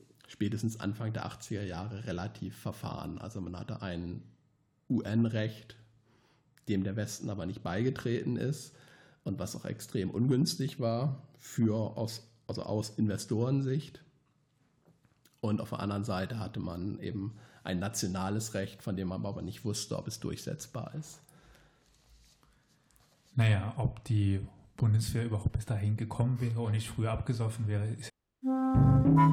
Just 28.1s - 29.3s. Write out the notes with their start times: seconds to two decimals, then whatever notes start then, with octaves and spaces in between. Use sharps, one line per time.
28.44 C4
28.75 B1 A2 C#3
29.05 D#3 C#4
29.17 B5